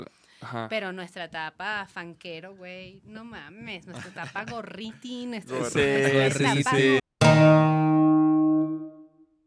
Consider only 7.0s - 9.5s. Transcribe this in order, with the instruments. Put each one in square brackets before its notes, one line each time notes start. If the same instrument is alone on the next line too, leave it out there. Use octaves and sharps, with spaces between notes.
[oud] D#3 D#4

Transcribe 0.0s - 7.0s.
la- ajá. Pero nuestra etapa fanquero, güey, no mames, nuestra etapa gorriti, nuestra, Sí, etapa sí.